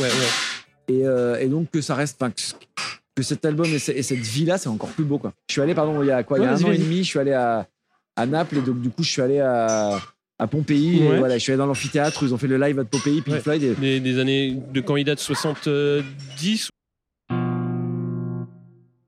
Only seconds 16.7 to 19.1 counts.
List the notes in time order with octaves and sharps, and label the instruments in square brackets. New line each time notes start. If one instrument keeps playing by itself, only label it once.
[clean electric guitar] B2 F3